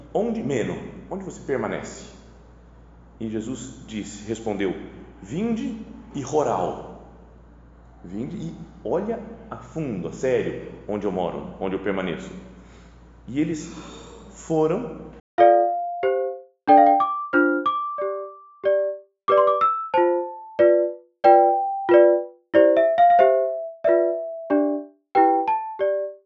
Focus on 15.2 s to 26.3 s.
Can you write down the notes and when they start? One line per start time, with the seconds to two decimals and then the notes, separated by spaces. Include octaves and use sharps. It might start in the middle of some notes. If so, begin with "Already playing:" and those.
15.38 F4 A4 D5 F5
16.03 G4 C5
16.68 D4 A4 D5 G5
16.78 F5
16.87 G5
17.00 D6
17.33 D4 F4 C5 F6
17.66 D6
17.98 G4 D5
18.64 G4 D5
19.28 G4 B4 D5 D6
19.38 C6
19.47 D6
19.61 E6
19.94 F4 C5 A5
20.59 F4 B4 D5
21.24 F4 B4 D5 G5
21.89 F4 B4 D5
22.54 E4 G4 C5 D5
22.77 E5
22.98 F5
23.10 F5
23.19 G4 C5 E5
23.84 F4 B4 D5 E5
24.50 D4 G4 D5
25.15 E4 G4 B4 G5
25.48 A5
25.79 G4 D5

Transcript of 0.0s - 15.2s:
onde meno? Onde você permanece? E Jesus disse, respondeu, vinde e roral. Vinde e olha a fundo, a sério, onde eu moro, onde eu permaneço. E eles foram